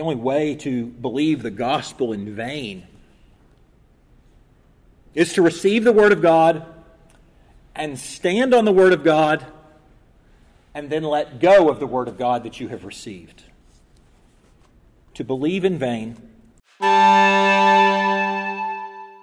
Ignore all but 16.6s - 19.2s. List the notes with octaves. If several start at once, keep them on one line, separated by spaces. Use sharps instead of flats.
G3 A5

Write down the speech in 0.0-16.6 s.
only way to believe the gospel in vain is to receive the Word of God and stand on the Word of God and then let go of the Word of God that you have received. To believe in vain